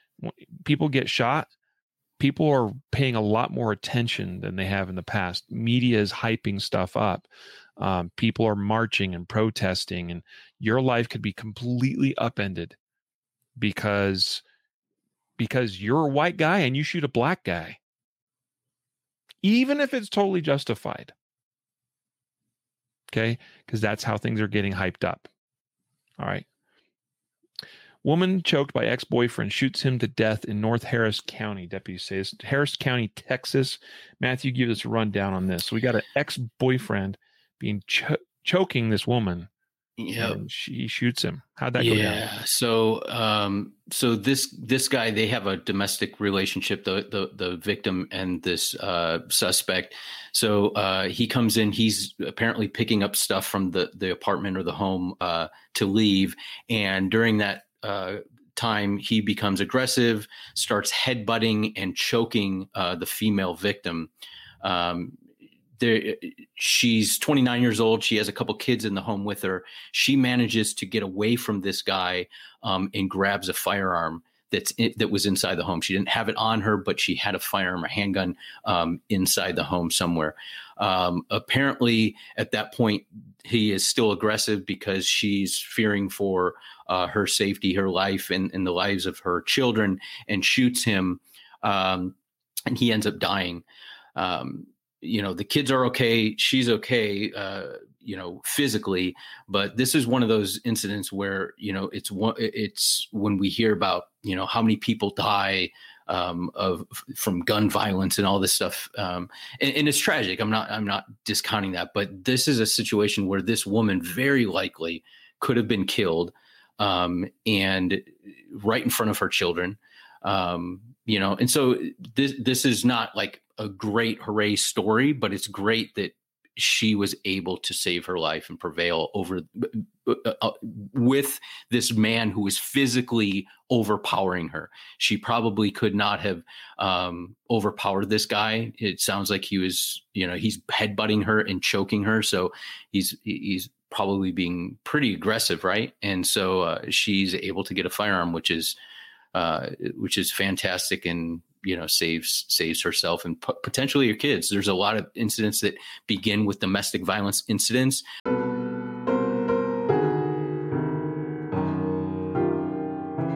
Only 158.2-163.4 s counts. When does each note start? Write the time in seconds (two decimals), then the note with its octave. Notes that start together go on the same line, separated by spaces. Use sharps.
158.25 C2 B2 A4 B4
159.07 C2 B2 A#4 C5
159.48 A#4 C5
159.89 D2 C3 D#3 F#4 G#4
160.71 D2 C3 D#3
161.52 F#2 D#3
162.35 F#2 D#3 F4 G4
163.18 C#3 E3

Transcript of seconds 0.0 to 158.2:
When people get shot. People are paying a lot more attention than they have in the past. Media is hyping stuff up. Um, people are marching and protesting, and your life could be completely upended because because you're a white guy and you shoot a black guy. even if it's totally justified. Okay, because that's how things are getting hyped up. All right. Woman choked by ex boyfriend shoots him to death in North Harris County, deputy says. Harris County, Texas. Matthew, give us a rundown on this. So we got an ex boyfriend being cho- choking this woman. Yeah, she shoots him. How'd that yeah. go down? Yeah, so, um, so this this guy, they have a domestic relationship. The the the victim and this uh, suspect. So uh, he comes in. He's apparently picking up stuff from the the apartment or the home uh, to leave, and during that uh, time, he becomes aggressive, starts headbutting and choking uh, the female victim. Um, there, she's 29 years old. She has a couple kids in the home with her. She manages to get away from this guy um, and grabs a firearm that's in, that was inside the home. She didn't have it on her, but she had a firearm, a handgun um, inside the home somewhere. Um, apparently, at that point, he is still aggressive because she's fearing for uh, her safety, her life, and, and, the lives of her children, and shoots him, um, and he ends up dying. Um, you know, the kids are okay, she's okay, uh, you know, physically, but this is one of those incidents where you know it's one, it's when we hear about you know how many people die um, of from gun violence and all this stuff. Um, and, and, it's tragic. I'm not I'm not discounting that, but this is a situation where this woman very likely could have been killed, um, and right in front of her children. Um, you know, and so this this is not like a great hooray story, but it's great that she was able to save her life and prevail over uh, uh, with this man who was physically overpowering her. She probably could not have um, overpowered this guy. It sounds like he was, you know, he's headbutting her and choking her. So he's he's probably being pretty aggressive, right? And so uh, she's able to get a firearm, which is uh, which is fantastic and you know saves saves herself and p- potentially your kids there's a lot of incidents that begin with domestic violence incidents